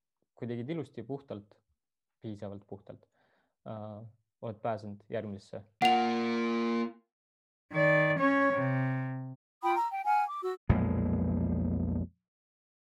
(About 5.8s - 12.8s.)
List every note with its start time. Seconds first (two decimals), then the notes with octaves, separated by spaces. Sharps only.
5.82 A#3 F4 F#5 F7
7.72 D#3 D5
8.19 C#4 C#5
8.53 C3
9.63 F4 G5 B5 D#6
9.76 A#5 E6
9.91 G5
10.05 F#5 G#5 F6
10.27 D6
10.43 F#4 E6
10.69 B1 F2 A#2 G#3